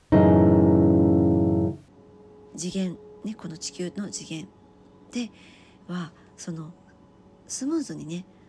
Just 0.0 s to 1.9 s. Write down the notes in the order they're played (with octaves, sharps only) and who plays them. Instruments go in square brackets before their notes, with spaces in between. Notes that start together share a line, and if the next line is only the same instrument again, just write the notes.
[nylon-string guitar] F#2 A2 C#3 E3 D#4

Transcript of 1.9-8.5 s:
次元ねこの地球の次元ではそのスムーズにね